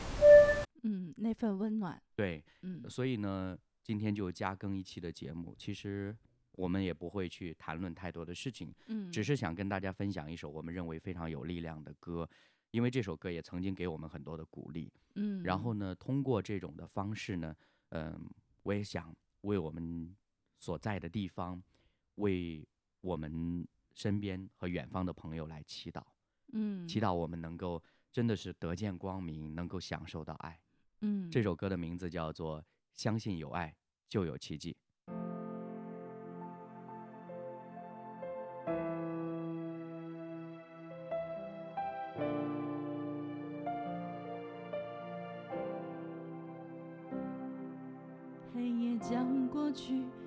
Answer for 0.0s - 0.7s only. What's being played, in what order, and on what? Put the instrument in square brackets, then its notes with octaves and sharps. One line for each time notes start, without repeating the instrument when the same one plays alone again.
[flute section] D5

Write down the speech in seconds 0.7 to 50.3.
嗯，那份温暖，对，嗯所以呢，今天就加更一期的节目。其实我们也不会去谈论太多的事情，嗯，只是想跟大家分享一首我们认为非常有力量的歌，因为这首歌也曾经给我们很多的鼓励。嗯，然后呢，通过这种的方式呢，嗯、我也想为我们所在的地方，为我们身边和远方的朋友来祈祷，嗯，祈祷我们能够真的是得见光明，能够享受到爱。嗯，这首歌的名字叫做《相信有爱就有奇迹》。黑夜将过去，